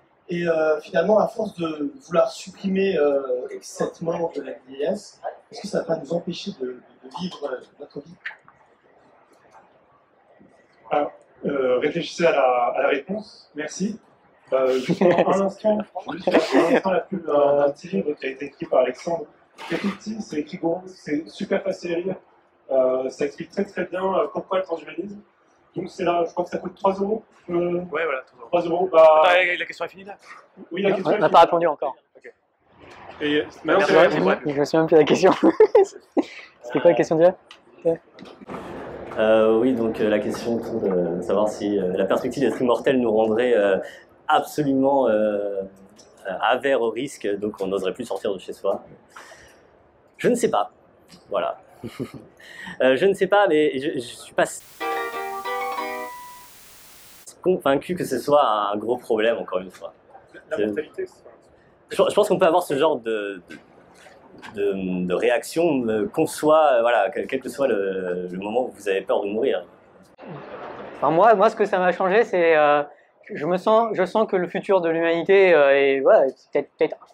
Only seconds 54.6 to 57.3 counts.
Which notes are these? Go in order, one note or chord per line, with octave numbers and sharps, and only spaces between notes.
A#3 E4 G4
G#5
A#5
A#3 D#4 G4
B3 G4 B5
C#6
C#6
B3 D#4 G4 B5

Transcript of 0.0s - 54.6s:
Et euh, finalement, à force de vouloir supprimer euh, cette mort de la vieillesse, est-ce que ça va pas nous empêcher de, de vivre euh, notre vie? Euh, réfléchissez à la, à la réponse. Merci. Juste pendant un instant, juste un instant, la pub d'un petit livre qui a été écrit par Alexandre. C'est tout petit, c'est écrit gros, c'est super facile à lire. Euh, ça explique très très bien euh, pourquoi le transhumanisme. Donc c'est là, je crois que ça coûte 3 euros. Euh, Ouais, voilà. 3 euros. Bah, Attends, la question est finie là? Oui, la On question est n'a pas répondu encore. Et maintenant, Merci, c'est c'est vrai. Je me souviens plus de la question. C'était quoi la question déjà? Euh, oui, donc euh, la question autour de savoir si euh, la perspective d'être immortel nous rendrait euh, absolument euh, euh, avers au risque, donc on n'oserait plus sortir de chez soi. Je ne sais pas. Voilà. Euh, je ne sais pas, mais je ne suis pas